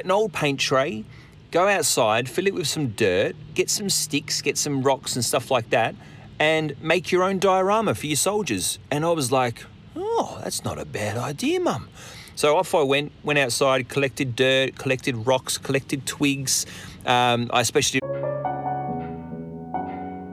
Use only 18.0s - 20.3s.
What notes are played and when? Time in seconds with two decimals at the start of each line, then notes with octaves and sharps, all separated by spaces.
18.02 C#2 C#5
18.23 D5
18.45 C#2 F#5
18.66 F#5
18.88 E2
19.31 E2
19.74 F#2 F#5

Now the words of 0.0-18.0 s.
an old paint tray, go outside, fill it with some dirt, get some sticks, get some rocks and stuff like that, and make your own diorama for your soldiers." And I was like, "Oh, that's not a bad idea, Mum." So off I went, went outside, collected dirt, collected rocks, collected twigs. Um, I especially